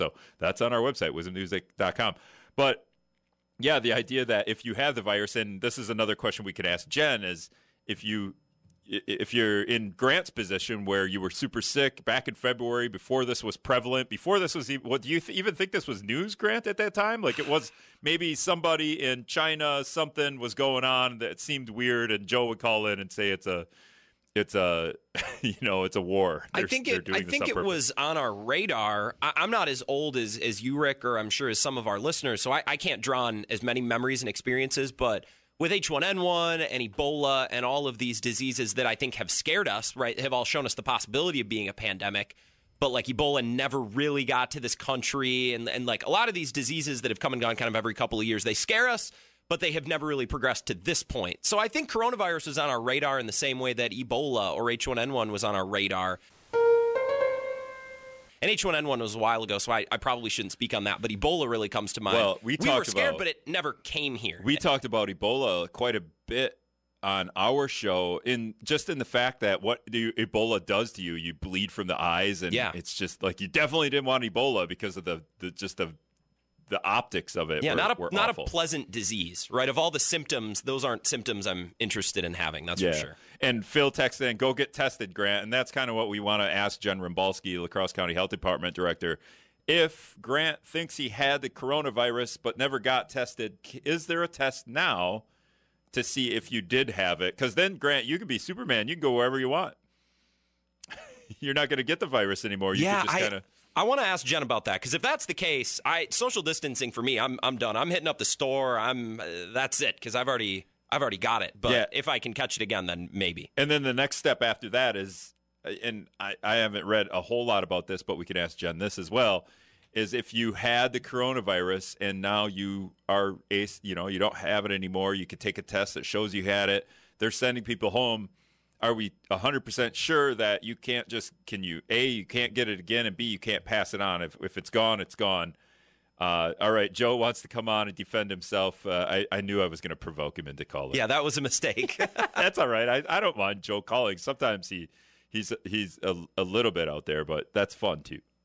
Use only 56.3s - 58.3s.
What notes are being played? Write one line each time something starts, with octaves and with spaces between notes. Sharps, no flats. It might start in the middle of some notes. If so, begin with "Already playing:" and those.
A#4
C5
C#5
C5